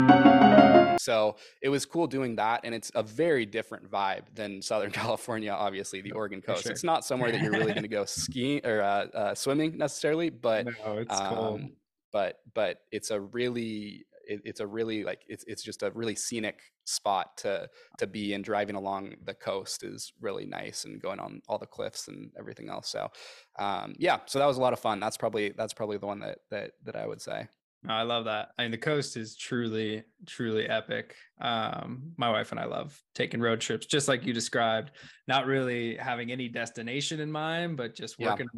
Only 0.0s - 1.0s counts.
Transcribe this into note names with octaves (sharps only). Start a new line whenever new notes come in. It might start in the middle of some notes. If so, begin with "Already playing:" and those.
Already playing: C3
C#4 F#5
C#4 F5
G#3 F#5
D#5
C#4 F5
F4 F5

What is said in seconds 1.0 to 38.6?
So it was cool doing that. And it's a very different vibe than Southern California, obviously, the Oregon coast. Sure. It's not somewhere that you're really going to go skiing or uh, uh, swimming necessarily, but, no, it's um, cool. but, but it's a really, it, it's a really like, it's, it's just a really scenic spot to, to be and driving along the coast is really nice and going on all the cliffs and everything else. So um, yeah, so that was a lot of fun. That's probably, that's probably the one that, that, that I would say. I love that. I mean, the coast is truly, truly epic. Um, my wife and I love taking road trips, just like you described, not really having any destination in mind, but just working yeah.